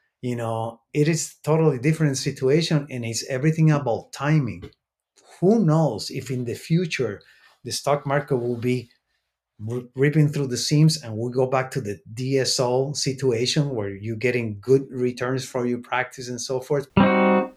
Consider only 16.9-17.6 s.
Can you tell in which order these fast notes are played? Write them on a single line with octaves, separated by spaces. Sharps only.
G3 C4 D#4 F#4